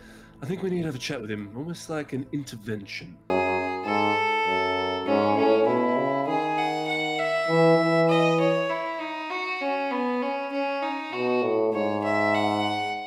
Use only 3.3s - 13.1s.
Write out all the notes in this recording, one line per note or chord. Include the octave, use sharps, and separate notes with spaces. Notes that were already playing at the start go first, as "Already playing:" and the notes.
Already playing: F#2 G#4
G#2 A4
F#2
G#2 C#4
A2 C#4
B2 E4
C#3
D#3 G#4
F#5
F#5
E5
E3
E3
D#5
C#5
E4
D#4
F#4
C#4
B3
C#4
C#4
D#4
B2 F#4
A2
G#2 C#5
E5
F#5